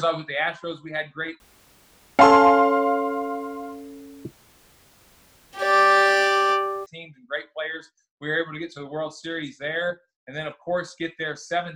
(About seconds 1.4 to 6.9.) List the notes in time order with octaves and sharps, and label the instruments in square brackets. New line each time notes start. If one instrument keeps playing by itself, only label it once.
[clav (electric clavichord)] C#4 A4 [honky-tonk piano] F5 C6
[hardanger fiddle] G4 D5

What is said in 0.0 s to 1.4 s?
I was with the Astros, we had great